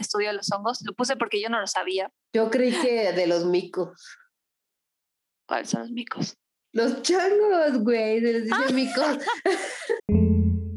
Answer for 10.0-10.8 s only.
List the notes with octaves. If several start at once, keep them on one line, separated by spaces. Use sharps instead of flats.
F2 G#3 A3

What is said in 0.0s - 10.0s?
estudio de los hongos. Lo puse porque yo no lo sabía. Yo creí que de los micos. ¿Cuáles son los micos? Los changos, güey, se les dice micos.